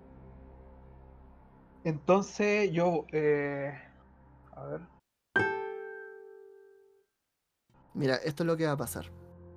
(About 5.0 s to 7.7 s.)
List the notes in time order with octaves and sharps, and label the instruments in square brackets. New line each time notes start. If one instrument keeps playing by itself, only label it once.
[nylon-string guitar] G4 A4 [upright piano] G6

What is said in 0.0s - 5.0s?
entonces yo... eh, a ver.